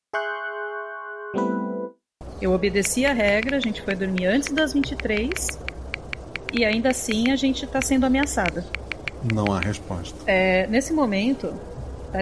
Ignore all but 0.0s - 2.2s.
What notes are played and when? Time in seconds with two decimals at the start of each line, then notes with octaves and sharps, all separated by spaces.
0.13 G#4 E5 C6 C#6 F#6 G6
1.34 G3 A3 B3 C4 E4 B4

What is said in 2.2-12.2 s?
Eu obedeci a regra, a gente foi dormir antes das 23 e ainda assim a gente tá sendo ameaçada. Não há resposta. É, nesse momento, tá